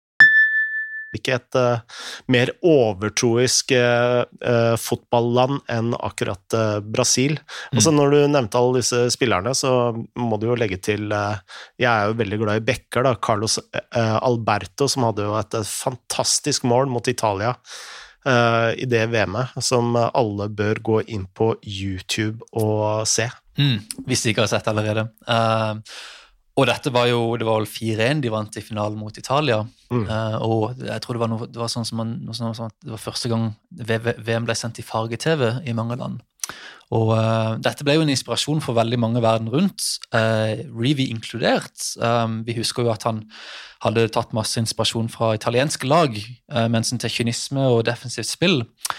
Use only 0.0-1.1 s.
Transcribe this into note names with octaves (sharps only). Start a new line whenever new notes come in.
A6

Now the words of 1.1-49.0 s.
ikke et uh, mer overtroisk fotballand enn akkurat Brasil. Mm. Altså Når du nevnte alle disse spillerne, så må du jo legge til Jeg er jo veldig glad i backer, da. Carlos Alberto, som hadde jo et fantastisk mål mot Italia uh, i det VM-et, som alle bør gå inn på YouTube og se. Mm, hvis de ikke har sett allerede. Uh, og dette var jo det var vel 4-1 de vant i finalen mot Italia. Mm. Uh, og jeg tror det var, noe, det var sånn som man, sånn det var første gang VM ble sendt i farge-TV i mange land. Og uh, Dette ble jo en inspirasjon for veldig mange verden rundt, uh, Reevy inkludert. Um, vi husker jo at han hadde tatt masse inspirasjon fra italienske lag uh, med til kynisme og defensivt spill.